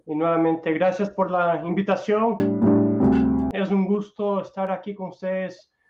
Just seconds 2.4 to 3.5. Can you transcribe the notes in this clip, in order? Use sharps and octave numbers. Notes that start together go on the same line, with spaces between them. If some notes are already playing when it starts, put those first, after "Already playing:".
Already playing: A2 G3 D4
A2 G3 D4
D2 C3 G3 C4